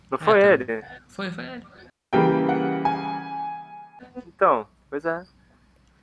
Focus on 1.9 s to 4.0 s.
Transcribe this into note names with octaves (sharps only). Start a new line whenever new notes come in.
C#3 E3 G3 A#3 G5
F#5
G#5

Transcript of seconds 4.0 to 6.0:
Então, pois é.